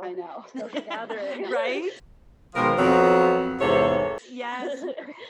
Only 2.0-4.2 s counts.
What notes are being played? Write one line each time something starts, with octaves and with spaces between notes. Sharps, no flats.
B2 D#3 F3 G#3 A#4
F2 F3 F#3 B3 C4
E2 G#2 C3 E3 A4 C#5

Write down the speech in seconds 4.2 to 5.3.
Yes.